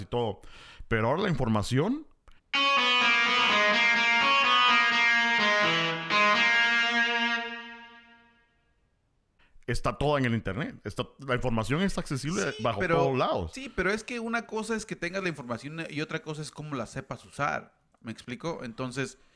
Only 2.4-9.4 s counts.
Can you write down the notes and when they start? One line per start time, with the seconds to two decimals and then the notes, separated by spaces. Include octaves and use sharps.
2.55 C#4
2.78 B3
3.01 A#3
3.26 B3
3.39 A#3
3.49 G#3
3.73 A#3
3.96 A#3
4.21 C#4
4.44 B3
4.68 A#3
4.92 A#3
5.39 G#3
5.63 E3
6.11 G#3
6.35 A#3